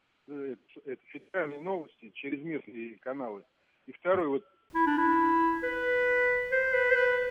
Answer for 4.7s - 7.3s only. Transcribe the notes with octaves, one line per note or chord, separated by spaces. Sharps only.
E4
D4
E4
B4
C5
B4
C5
B4